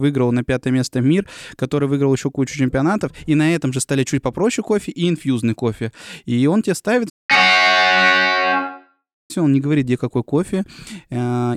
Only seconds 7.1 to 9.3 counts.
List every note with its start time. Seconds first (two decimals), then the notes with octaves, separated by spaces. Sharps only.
7.31 C#4 F#4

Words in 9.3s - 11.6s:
все, он не говорит, где какой кофе, э,